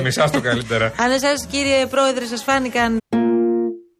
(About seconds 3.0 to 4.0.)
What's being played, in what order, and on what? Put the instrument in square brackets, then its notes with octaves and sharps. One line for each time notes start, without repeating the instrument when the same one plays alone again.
[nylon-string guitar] A#3 F4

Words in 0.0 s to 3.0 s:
άλλη. εμεί, άστο καλύτερα. Αν εσά, κύριε Πρόεδρε, σας φάνηκαν